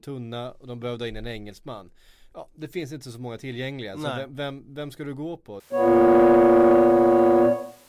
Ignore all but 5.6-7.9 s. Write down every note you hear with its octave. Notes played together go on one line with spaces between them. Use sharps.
A#2 B3 C#5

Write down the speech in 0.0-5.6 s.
tunna och de behövde ha in en engelsman. Ja, det finns inte så många tillgängliga. Så vem, vem, vem ska du gå på?